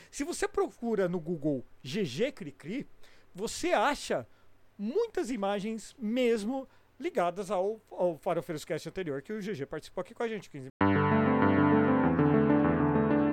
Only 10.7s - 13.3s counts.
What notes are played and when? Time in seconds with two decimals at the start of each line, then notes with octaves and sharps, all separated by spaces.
10.81 G2
10.96 D3
11.11 A3
11.26 C4
11.42 G2
11.58 D3
11.72 A3
11.88 C4
12.03 E2
12.19 D3
12.34 A3
12.50 D4
12.64 E2
12.80 D3
12.95 A3
13.10 D4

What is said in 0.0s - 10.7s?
Se você procura no Google GG Cricri, você acha muitas imagens mesmo ligadas ao, ao Farofeiros Cast anterior, que o GG participou aqui com a gente, 15